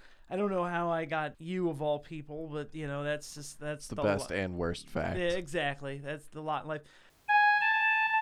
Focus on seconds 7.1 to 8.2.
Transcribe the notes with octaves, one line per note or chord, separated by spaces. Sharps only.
G#5
A5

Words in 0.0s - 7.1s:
I don't know how I got you of all people, but you know that's just that's The the best and worst fact. yeah, exactly. That's the lot in life.